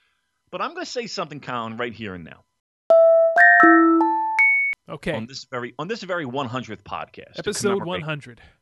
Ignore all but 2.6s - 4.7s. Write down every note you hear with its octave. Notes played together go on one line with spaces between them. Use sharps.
E5
F5 G6 A6 A#6
E4 E6
A5
C#7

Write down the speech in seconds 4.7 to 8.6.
Okay. On this very on this very 100th podcast, episode 100.